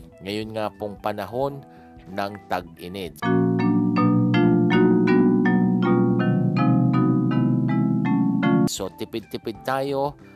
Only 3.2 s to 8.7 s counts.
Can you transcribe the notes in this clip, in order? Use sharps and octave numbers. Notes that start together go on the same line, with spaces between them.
A#2 F3 A#3 C#4 F#4
A#2 F#3 A#3 D4
B2 F#3 A#3 D4
F3 A3 D4 F4
F#3 A#3 D#4 F#4
G3 B3 D4 F#4
B2 F#3 A#3
B2 G3 A#3 C#4 F4
C3 D#3 F#3
C3 F3 G#3 C4 D#4
F#3 B3 D#4 F#4
C3 D#3 G#3 B3 E4
E3 G#3 C4 E4
F#3 A3 C#4
D3 F3 A3 C#4 F4